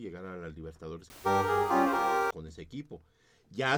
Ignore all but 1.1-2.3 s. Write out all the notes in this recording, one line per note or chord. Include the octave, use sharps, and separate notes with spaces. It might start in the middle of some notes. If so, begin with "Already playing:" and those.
G2 G4 A#4
G#4
G3 C#4 F4 G4
C5
G4 A#4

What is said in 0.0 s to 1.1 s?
llegara a las Libertadores